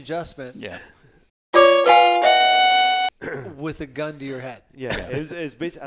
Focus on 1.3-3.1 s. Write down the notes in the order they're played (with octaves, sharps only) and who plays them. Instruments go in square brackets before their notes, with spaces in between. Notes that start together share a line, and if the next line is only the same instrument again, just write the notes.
[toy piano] F4 D5 D6 [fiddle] C#5
[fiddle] F4 [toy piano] B4 F5 G#5
[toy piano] D#5 E5 [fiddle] F#5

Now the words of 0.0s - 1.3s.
adjustment Yeah.